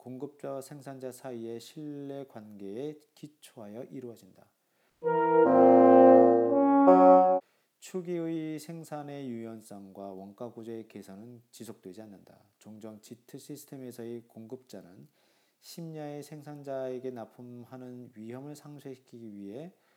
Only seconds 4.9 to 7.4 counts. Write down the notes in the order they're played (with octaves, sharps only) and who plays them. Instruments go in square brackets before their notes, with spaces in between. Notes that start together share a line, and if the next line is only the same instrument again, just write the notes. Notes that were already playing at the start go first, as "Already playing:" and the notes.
[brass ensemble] E3 A#4
[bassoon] A#2 [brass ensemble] C4
[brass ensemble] C#4
[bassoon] F#3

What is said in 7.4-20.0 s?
초기의 생산의 유연성과 원가 구조의 개선은 지속되지 않는다. 종종 지트 시스템에서의 공급자는 심야의 생산자에게 납품하는 위험을 상쇄시키기 위해